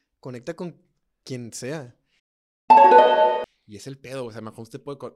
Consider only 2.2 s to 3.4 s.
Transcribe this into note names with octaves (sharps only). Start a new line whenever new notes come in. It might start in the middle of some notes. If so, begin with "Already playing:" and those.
A5
C#5
F#4
B4
D#5